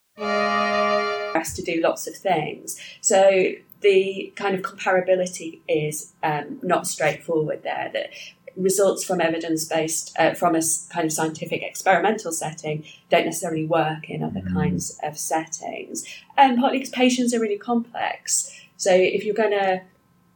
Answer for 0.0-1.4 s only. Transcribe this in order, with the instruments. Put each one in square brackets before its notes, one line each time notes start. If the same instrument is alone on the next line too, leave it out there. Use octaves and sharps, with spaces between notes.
[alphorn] G#3 [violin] D5 F5 [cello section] D#5